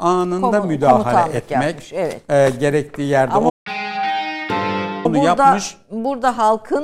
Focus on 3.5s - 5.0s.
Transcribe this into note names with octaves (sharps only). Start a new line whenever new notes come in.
G#3 G5
D#4
G2 F3 A4 F5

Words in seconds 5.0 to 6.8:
onu burada yapmış. burada halkın